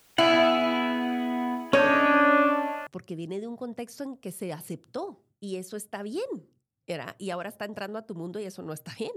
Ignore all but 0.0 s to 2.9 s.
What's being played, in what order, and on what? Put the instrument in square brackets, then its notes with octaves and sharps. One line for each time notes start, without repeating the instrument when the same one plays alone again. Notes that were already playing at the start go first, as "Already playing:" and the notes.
[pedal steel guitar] B3 G#4 F#5 [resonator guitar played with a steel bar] E4
[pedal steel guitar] C#4 D#5 G6 [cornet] D4 [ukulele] C#5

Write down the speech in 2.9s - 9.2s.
porque viene de un contexto en que se aceptó y eso está bien. ¿verdad? Y ahora está entrando a tu mundo y eso no está bien,